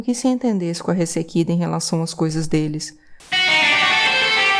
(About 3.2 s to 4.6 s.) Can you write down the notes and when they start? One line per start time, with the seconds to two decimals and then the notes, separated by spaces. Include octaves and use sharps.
3.33 F#4
3.48 D#4
3.63 D4
3.73 G4
3.84 F#4
3.93 A4
4.08 C5
4.23 A4
4.38 G4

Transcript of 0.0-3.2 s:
que se entendesse com a ressequida em relação às coisas deles.